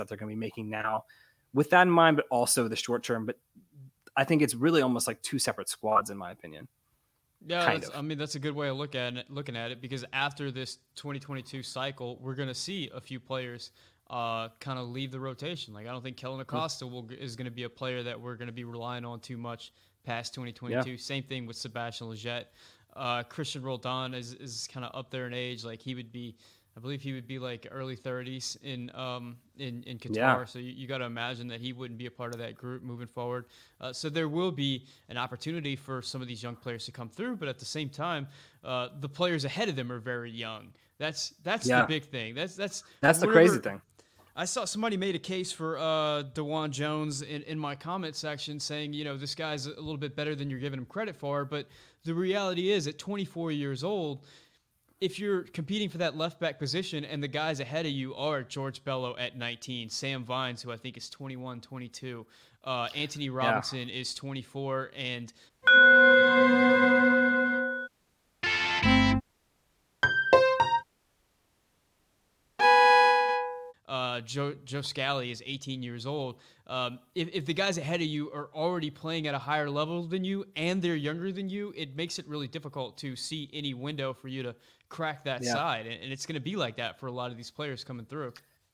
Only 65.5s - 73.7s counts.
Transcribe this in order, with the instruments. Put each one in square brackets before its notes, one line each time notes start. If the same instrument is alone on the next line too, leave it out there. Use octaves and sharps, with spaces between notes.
[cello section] B3 C5 [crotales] F#6
[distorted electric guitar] F4 A4
[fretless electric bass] G1 A3 [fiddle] C4 [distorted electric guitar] E4
[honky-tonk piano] G6
C5
A#5
[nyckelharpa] B4 G#5